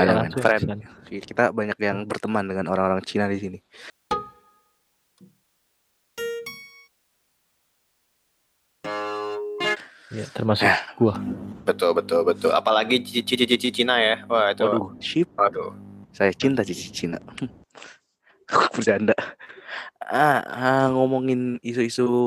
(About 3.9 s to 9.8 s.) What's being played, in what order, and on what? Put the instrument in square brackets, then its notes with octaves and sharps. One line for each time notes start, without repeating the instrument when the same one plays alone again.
[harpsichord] G#4
A#4
C#6
[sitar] G#2
G#3 F4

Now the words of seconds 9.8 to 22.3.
Ya, termasuk gua. betul betul betul apalagi cici-cici Cina ya wah itu Waduh, ship. waduh Saya cinta cici Cina. Bercanda. Ah, ah, ngomongin isu-isu